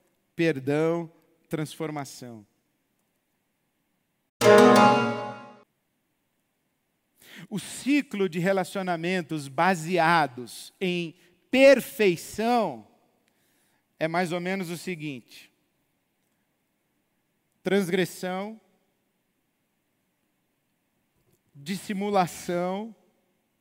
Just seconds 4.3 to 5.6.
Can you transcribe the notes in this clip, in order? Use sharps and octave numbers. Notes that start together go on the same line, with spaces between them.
A#2 G#3 A#3
B3
C#4